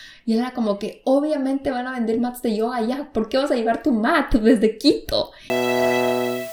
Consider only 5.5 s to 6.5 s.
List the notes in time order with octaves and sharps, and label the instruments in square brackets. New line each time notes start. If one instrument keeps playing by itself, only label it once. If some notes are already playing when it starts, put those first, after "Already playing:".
Already playing: [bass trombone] B2 [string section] E5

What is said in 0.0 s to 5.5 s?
Y él era como que, obviamente van a vender mats de yoga allá, ¿por qué vas a llevar tu mat desde Quito?